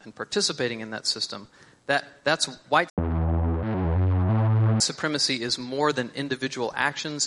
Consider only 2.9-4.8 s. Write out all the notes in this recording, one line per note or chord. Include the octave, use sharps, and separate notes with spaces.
E2
A2
F#2
E2
F#2
A2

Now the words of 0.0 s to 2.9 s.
and participating in that system, that, that's white